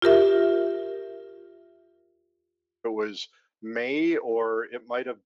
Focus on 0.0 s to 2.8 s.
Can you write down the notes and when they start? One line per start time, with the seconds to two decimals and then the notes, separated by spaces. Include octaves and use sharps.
0.02 F4 G4 A#4 E5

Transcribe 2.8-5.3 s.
it was May or it might have